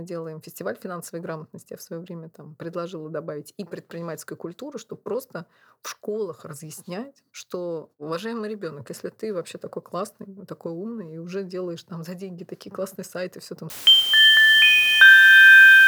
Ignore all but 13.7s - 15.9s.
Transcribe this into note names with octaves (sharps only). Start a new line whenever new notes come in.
G7
A6
A6
D#7
G6